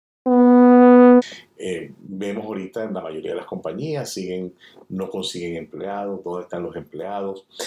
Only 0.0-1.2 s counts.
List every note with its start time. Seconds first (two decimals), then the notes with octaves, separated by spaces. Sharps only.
0.27 B3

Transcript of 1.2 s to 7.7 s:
Eh, vemos ahorita en la mayoría de las compañías siguen, no consiguen empleados, dónde están los empleados.